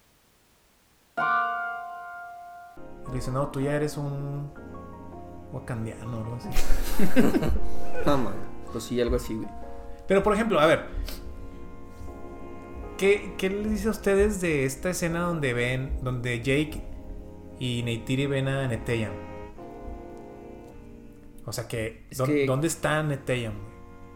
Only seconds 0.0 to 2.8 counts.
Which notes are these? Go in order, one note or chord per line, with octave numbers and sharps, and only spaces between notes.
F5 F#5 C6 D6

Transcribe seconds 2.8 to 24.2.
Y le dice, no, tú ya eres un wakandiano o algo así. No mames. Pues sí, algo así, güey. Pero por ejemplo, a ver. ¿Qué, ¿Qué les dice a ustedes de esta escena donde ven, donde Jake y Neytiri ven a Neteyam? O sea que, Es ¿dó- que- ¿dónde está Neteyam?